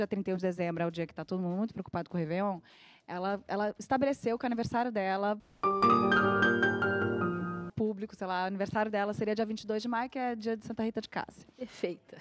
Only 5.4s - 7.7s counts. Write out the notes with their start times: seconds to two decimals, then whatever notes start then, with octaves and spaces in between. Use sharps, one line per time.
5.63 G3 D6
5.82 A#2 D6
5.90 D#6
6.03 G3
6.12 G6
6.16 F6
6.23 G3
6.42 A#2 G6
6.62 G3 G6
6.82 G3 F6
7.01 A#2 F6
7.21 F3 D#6
7.41 F3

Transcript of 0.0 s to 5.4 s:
dia 31 de dezembro é o dia que está todo mundo muito preocupado com o Réveillon, ela, ela estabeleceu que o aniversário dela,